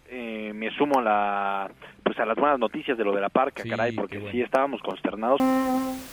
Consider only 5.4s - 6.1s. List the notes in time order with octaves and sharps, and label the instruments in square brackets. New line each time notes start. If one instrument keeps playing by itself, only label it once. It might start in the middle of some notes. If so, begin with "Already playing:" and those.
Already playing: [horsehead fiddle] C4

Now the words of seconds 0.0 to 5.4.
Eh, me sumo a la pues a las buenas noticias de lo de la parca, caray, porque sí estábamos consternados,